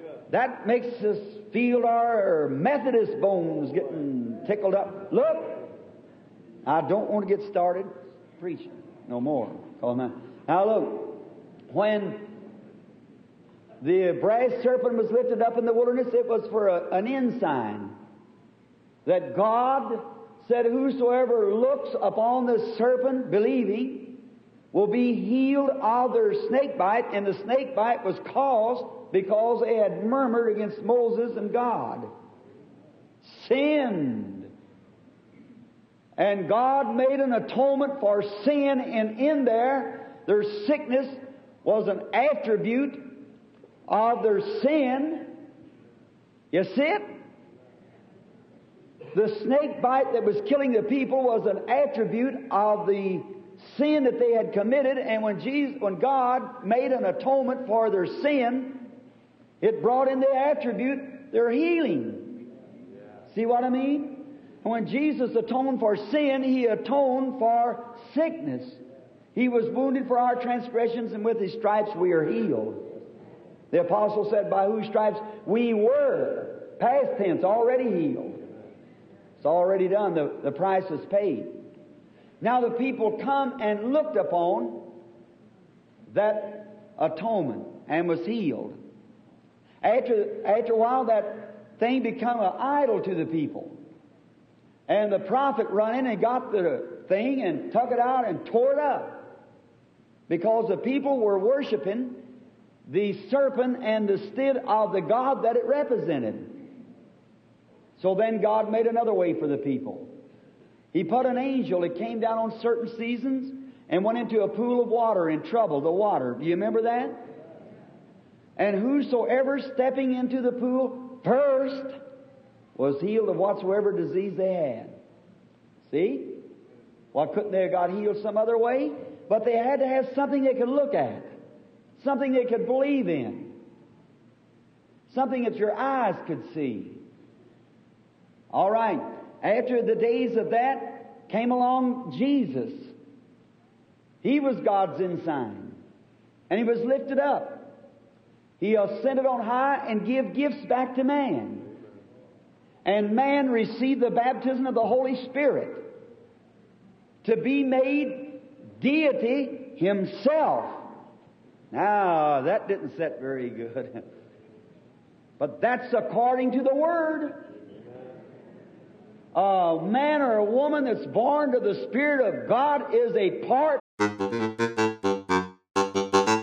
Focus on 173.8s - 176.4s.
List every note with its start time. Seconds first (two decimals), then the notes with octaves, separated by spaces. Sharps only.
174.00 G#2
174.20 G2
174.32 A#2
174.39 A2
174.59 A#2
174.77 A2
175.04 G2
175.30 F#2
175.75 G2
175.95 G2
176.13 G2
176.27 A2